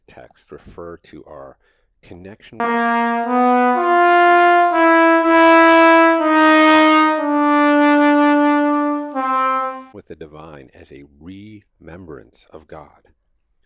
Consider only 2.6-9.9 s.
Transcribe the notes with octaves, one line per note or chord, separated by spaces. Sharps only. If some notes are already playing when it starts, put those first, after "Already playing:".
Already playing: A#3
B3
F4
E4
E4
D#4
D4
C4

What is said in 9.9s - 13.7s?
with the divine as a remembrance of God.